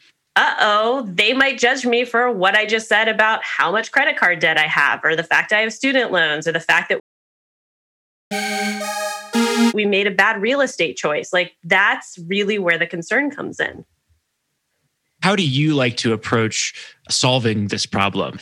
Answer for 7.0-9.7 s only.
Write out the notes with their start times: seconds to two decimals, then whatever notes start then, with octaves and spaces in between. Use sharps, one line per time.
8.31 G#3 G5 C#7
8.80 D#5 G#5
9.33 A#3 G#4 A#4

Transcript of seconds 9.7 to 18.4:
we made a bad real estate choice. Like that's really where the concern comes in. How do you like to approach solving this problem?